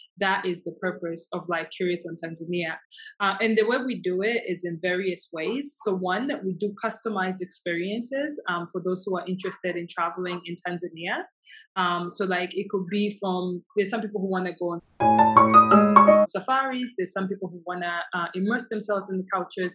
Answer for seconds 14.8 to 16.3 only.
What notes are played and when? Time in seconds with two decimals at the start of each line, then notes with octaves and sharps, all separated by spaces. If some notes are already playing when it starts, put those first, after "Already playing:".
15.00 A2 G#5
15.18 A5
15.36 A2 C#6
15.54 D#6
15.71 G#3 E6
15.96 C#6
16.07 D#4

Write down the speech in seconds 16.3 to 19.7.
safaris. There's some people who want to uh, immerse themselves in the cultures.